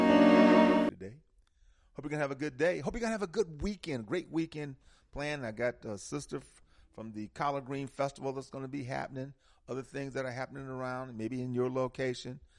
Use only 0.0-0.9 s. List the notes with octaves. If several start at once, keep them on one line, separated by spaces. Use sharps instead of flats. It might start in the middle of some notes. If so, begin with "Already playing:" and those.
Already playing: F#3 A#3 C#4 D#4
D4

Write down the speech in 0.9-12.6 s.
today. Hope you're going to have a good day. Hope you're going to have a good weekend, great weekend planned. I got a sister from the Collard Green Festival that's going to be happening, other things that are happening around, maybe in your location.